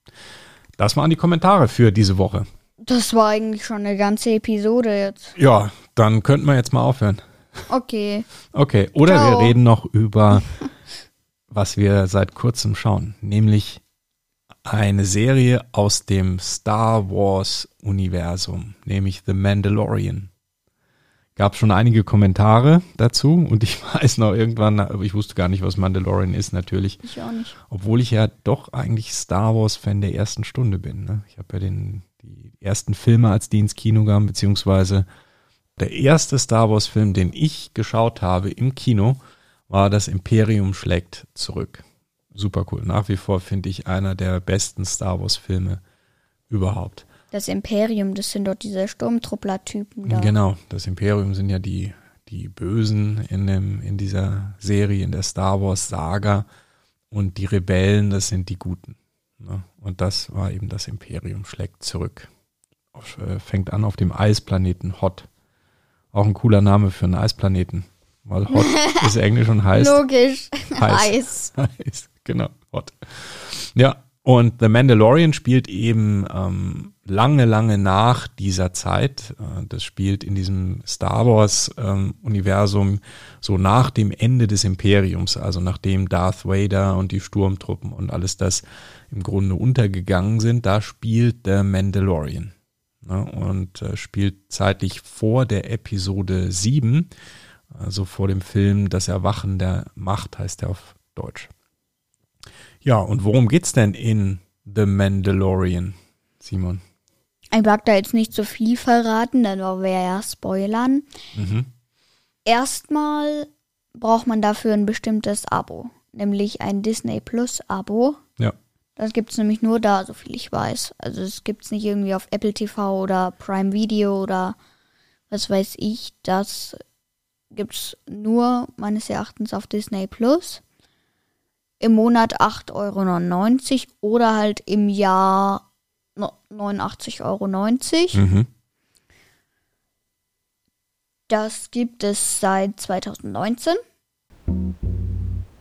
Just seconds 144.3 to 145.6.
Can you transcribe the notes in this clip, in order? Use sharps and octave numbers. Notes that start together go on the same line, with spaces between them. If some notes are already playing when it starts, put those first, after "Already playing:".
E2 F#3
A#1 F#2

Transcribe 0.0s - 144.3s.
Das waren die Kommentare für diese Woche. Das war eigentlich schon eine ganze Episode jetzt. Ja, dann könnten wir jetzt mal aufhören. Okay. Okay, oder Ciao. wir reden noch über, was wir seit kurzem schauen, nämlich eine Serie aus dem Star Wars Universum, nämlich The Mandalorian. Gab schon einige Kommentare dazu und ich weiß noch irgendwann, aber ich wusste gar nicht, was Mandalorian ist natürlich, Ich auch nicht. obwohl ich ja doch eigentlich Star Wars Fan der ersten Stunde bin. Ne? Ich habe ja den, die ersten Filme, als die ins Kino kamen, beziehungsweise der erste Star Wars Film, den ich geschaut habe im Kino, war das Imperium schlägt zurück. Super cool. Nach wie vor finde ich einer der besten Star Wars Filme überhaupt. Das Imperium, das sind dort diese Sturmtruppler-Typen da. Genau, das Imperium sind ja die, die Bösen in, dem, in dieser Serie, in der Star Wars Saga. Und die Rebellen, das sind die Guten. Ne? Und das war eben das Imperium, schlägt zurück. Auf, äh, fängt an auf dem Eisplaneten Hot. Auch ein cooler Name für einen Eisplaneten. Weil Hot ist Englisch und heißt Logisch. Heiß. Eis. Heiß, genau, hot. Ja, und The Mandalorian spielt eben ähm, lange, lange nach dieser Zeit. Äh, das spielt in diesem Star Wars-Universum so nach dem Ende des Imperiums, also nachdem Darth Vader und die Sturmtruppen und alles das im Grunde untergegangen sind. Da spielt The Mandalorian. Ne, und äh, spielt zeitlich vor der Episode 7, also vor dem Film Das Erwachen der Macht heißt er auf Deutsch. Ja, und worum geht's denn in The Mandalorian, Simon? Ich mag da jetzt nicht so viel verraten, dann wäre ja Spoilern. Mhm. Erstmal braucht man dafür ein bestimmtes Abo, nämlich ein Disney Plus Abo. Ja. Das gibt's nämlich nur da, so viel ich weiß. Also es gibt's nicht irgendwie auf Apple TV oder Prime Video oder was weiß ich. Das gibt's nur meines Erachtens auf Disney Plus. Im Monat 8,99 Euro oder halt im Jahr no- 89,90 Euro. Mhm. Das gibt es seit 2019.